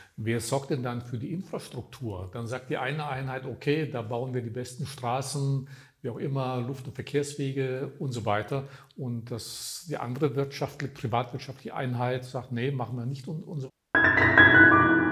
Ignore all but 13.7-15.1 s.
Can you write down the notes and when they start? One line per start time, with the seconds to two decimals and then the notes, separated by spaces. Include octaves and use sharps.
13.95 G#6
14.04 A6
14.17 B6
14.22 A#6
14.38 G#6
14.54 F#6
14.71 D6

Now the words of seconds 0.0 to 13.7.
wer sorgt denn dann für die Infrastruktur? Dann sagt die eine Einheit, okay, da bauen wir die besten Straßen, wie auch immer, Luft- und Verkehrswege und so weiter. Und das, die andere wirtschaftliche, privatwirtschaftliche Einheit sagt, nee, machen wir nicht und, und so